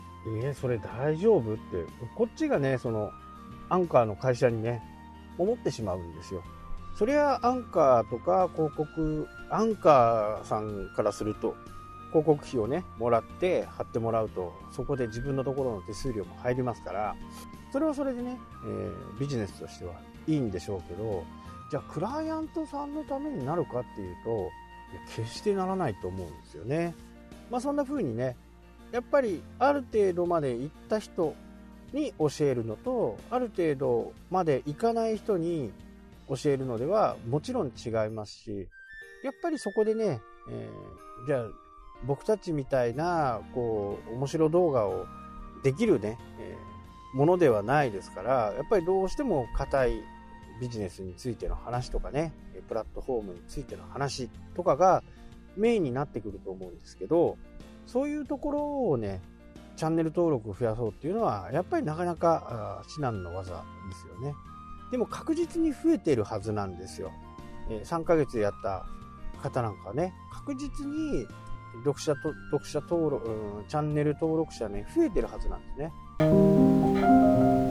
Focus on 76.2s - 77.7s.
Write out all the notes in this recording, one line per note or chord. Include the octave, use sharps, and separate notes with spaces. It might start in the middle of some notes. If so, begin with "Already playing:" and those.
Already playing: D#3
G3
C4
G3 G5
F5
C4
D#5
C3
F5